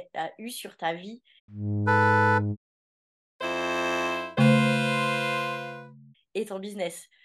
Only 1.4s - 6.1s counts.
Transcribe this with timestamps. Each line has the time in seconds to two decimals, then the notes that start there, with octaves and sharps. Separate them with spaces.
1.50 G#2
1.87 A4 B4
3.41 F2 E4 C5
4.38 C#3 A3 F4 B4 C5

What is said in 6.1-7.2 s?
et ton business?